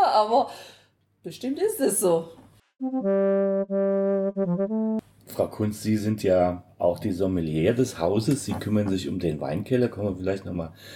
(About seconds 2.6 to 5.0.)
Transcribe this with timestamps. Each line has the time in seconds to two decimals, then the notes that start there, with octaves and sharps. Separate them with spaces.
2.80 C4
2.91 C4
3.02 G3
3.68 G3
4.35 G3
4.45 F3
4.57 G3
4.68 A3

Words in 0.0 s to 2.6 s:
aber bestimmt ist es so.